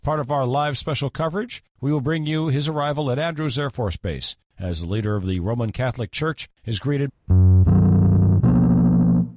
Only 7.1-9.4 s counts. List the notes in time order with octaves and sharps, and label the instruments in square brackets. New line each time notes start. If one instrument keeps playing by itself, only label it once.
[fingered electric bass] F#2
G2 D#3 F#3
B2 F3 A#3 B3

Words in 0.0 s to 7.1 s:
part of our live special coverage, we will bring you his arrival at Andrews Air Force Base as the leader of the Roman Catholic Church is greeted